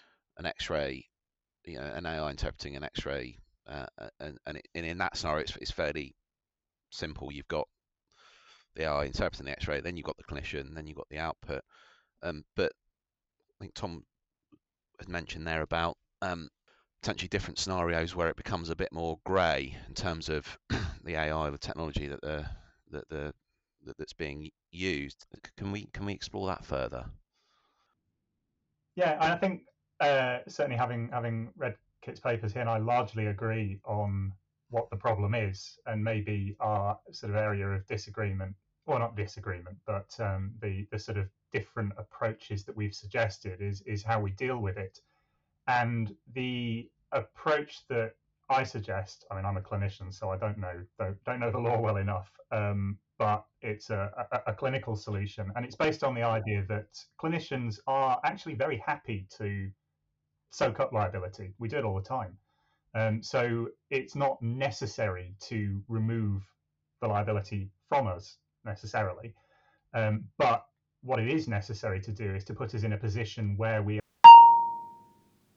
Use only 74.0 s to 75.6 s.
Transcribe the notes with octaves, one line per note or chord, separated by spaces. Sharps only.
A#5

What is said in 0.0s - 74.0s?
an X-ray, you know, an AI interpreting an X-ray, uh, and and, it, and, in that scenario it's, it's fairly simple. You've got the AI interpreting the X-ray, then you've got the clinician, then you've got the output. Um, but I think Tom had mentioned there about um, potentially different scenarios where it becomes a bit more grey in terms of the AI, the technology that the that the that, that's being used. Can we can we explore that further? Yeah, I think uh, certainly having having read Kit's papers here, and I largely agree on what the problem is, and maybe our sort of area of disagreement, or not disagreement, but um, the the sort of different approaches that we've suggested is is how we deal with it, and the approach that I suggest. I mean, I'm a clinician, so I don't know don't, don't know the law well enough. Um, but it's a, a, a, clinical solution. And it's based on the idea that clinicians are actually very happy to soak up liability. We do it all the time. Um, so it's not necessary to remove the liability from us necessarily. Um, but what it is necessary to do is to put us in a position where we